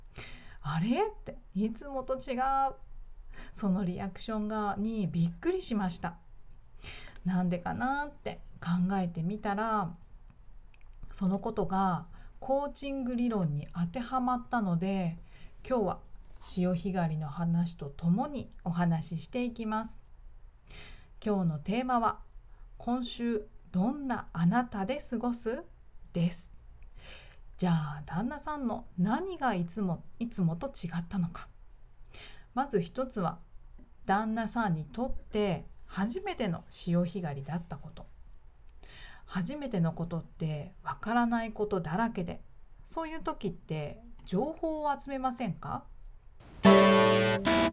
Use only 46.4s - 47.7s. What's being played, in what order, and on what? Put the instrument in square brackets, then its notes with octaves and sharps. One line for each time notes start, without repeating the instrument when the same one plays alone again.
[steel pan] G3 E5 B5 [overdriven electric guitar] A4 C#5
[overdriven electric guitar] D#2 E4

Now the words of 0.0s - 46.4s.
あれっていつもと違う。そのリアクションがにびっくりしました。なんでかなって考えてみたらそのことがコーチング理論に当てはまったので今日は潮干狩りの話とともにお話ししていきます。今日のテーマは今週どんなあなたで過ごす？です。じゃあ旦那さんの何がいつもいつもと違ったのか。まず一つは旦那さんにとって初めての潮干狩りだったこと。初めてのことってわからないことだらけでそういう時って情報を集めませんか？